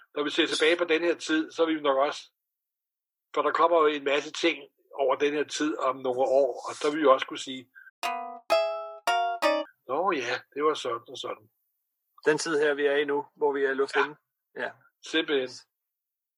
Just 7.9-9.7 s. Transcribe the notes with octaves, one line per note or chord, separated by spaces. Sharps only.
A#3 B3
G#4 E5
F#4 A#4 F5
C#4 D#4 D5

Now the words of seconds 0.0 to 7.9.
Når vi ser tilbage på den her tid, så er vi nok også... For der kommer jo en masse ting over den her tid om nogle år, og så vil vi også kunne sige,